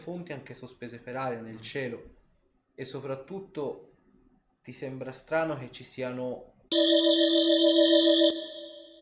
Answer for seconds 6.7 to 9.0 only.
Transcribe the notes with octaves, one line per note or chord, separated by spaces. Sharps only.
E4 D5 D#5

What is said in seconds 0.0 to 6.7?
fonti anche sospese per aria nel cielo e soprattutto ti sembra strano che ci siano